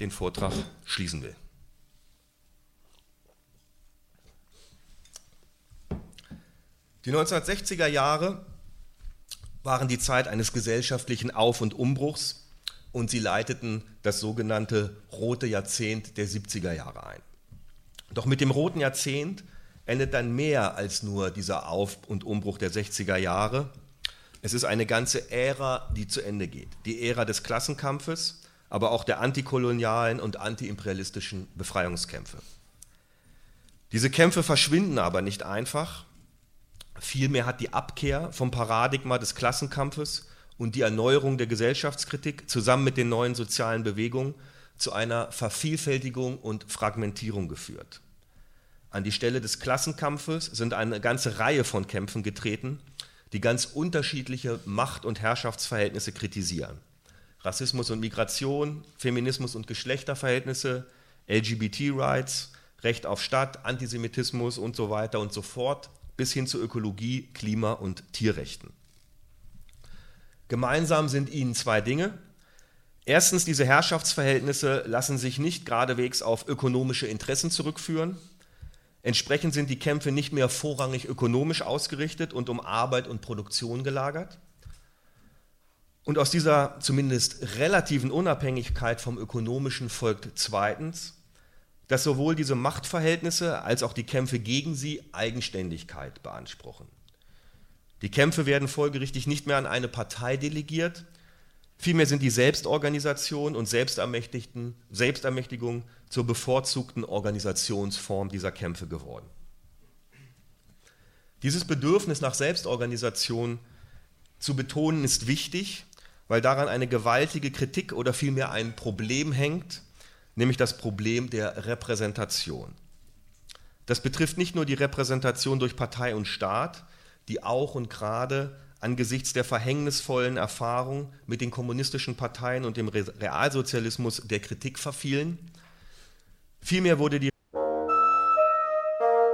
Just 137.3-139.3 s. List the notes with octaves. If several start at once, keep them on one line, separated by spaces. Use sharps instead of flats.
D#2
E6
D#5
A#3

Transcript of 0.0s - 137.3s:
den Vortrag schließen will. Die 1960er Jahre waren die Zeit eines gesellschaftlichen Auf- und Umbruchs und sie leiteten das sogenannte rote Jahrzehnt der 70er Jahre ein. Doch mit dem roten Jahrzehnt endet dann mehr als nur dieser Auf- und Umbruch der 60er Jahre. Es ist eine ganze Ära, die zu Ende geht. Die Ära des Klassenkampfes, aber auch der antikolonialen und antiimperialistischen Befreiungskämpfe. Diese Kämpfe verschwinden aber nicht einfach. Vielmehr hat die Abkehr vom Paradigma des Klassenkampfes und die Erneuerung der Gesellschaftskritik zusammen mit den neuen sozialen Bewegungen zu einer Vervielfältigung und Fragmentierung geführt. An die Stelle des Klassenkampfes sind eine ganze Reihe von Kämpfen getreten, die ganz unterschiedliche Macht- und Herrschaftsverhältnisse kritisieren. Rassismus und Migration, Feminismus und Geschlechterverhältnisse, LGBT-Rights, Recht auf Stadt, Antisemitismus und so weiter und so fort, bis hin zu Ökologie, Klima und Tierrechten. Gemeinsam sind ihnen zwei Dinge. Erstens, diese Herrschaftsverhältnisse lassen sich nicht geradewegs auf ökonomische Interessen zurückführen. Entsprechend sind die Kämpfe nicht mehr vorrangig ökonomisch ausgerichtet und um Arbeit und Produktion gelagert. Und aus dieser zumindest relativen Unabhängigkeit vom Ökonomischen folgt zweitens, dass sowohl diese Machtverhältnisse als auch die Kämpfe gegen sie Eigenständigkeit beanspruchen. Die Kämpfe werden folgerichtig nicht mehr an eine Partei delegiert, vielmehr sind die Selbstorganisation und Selbstermächtigung zur bevorzugten Organisationsform dieser Kämpfe geworden. Dieses Bedürfnis nach Selbstorganisation zu betonen ist wichtig, weil daran eine gewaltige Kritik oder vielmehr ein Problem hängt, nämlich das Problem der Repräsentation. Das betrifft nicht nur die Repräsentation durch Partei und Staat, die auch und gerade angesichts der verhängnisvollen Erfahrung mit den kommunistischen Parteien und dem Realsozialismus der Kritik verfielen. Vielmehr wurde die